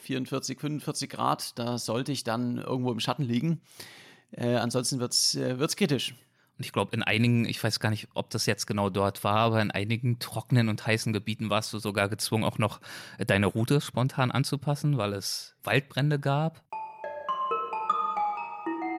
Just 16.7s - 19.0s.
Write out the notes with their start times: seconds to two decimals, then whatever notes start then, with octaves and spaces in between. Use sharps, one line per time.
16.73 A5
17.04 D5
17.29 C6
17.51 A#4
17.73 A5
17.90 D#6
18.17 G#5
18.37 A#5
18.66 E4
18.82 F#5